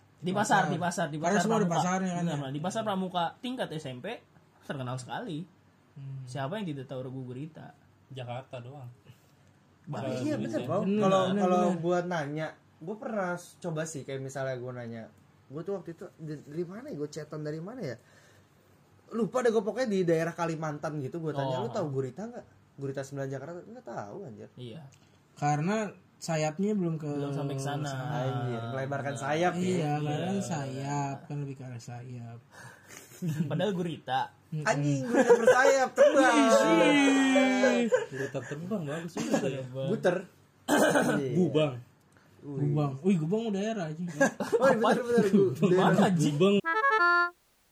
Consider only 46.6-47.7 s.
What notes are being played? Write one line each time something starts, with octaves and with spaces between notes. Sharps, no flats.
E4
A4
C#5
A4
F4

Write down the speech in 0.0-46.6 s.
di pasar di pasar di pasar Karena semua ada pramuka. pasarnya kan, Benar, ya? Benar, di pasar pramuka tingkat SMP terkenal sekali siapa yang tidak tahu regu gurita Jakarta doang. iya bener bro. Kalau kalau gua nanya, gua pernah coba sih kayak misalnya gua nanya, gua tuh waktu itu di- dari mana ya? Gua chatan dari mana ya? Lupa deh gua pokoknya di daerah Kalimantan gitu. Gua tanya, Oh. lu tahu Gurita nggak? Gurita 9 Jakarta nggak tahu anjir. iya Karena sayapnya belum ke belum sampai ke sana Anjir, melebarkan sayap Iya, ya. karena sayap kan lebih ke arah sayap. padahal gurita Anjing, gurita bersayap terbang. Berita terbang bagus juga ya. Buter. Iya. Gubang. Gubang. Wih, gubang udah era aja. Oh, bener bener Gu- mana anjing Gubang.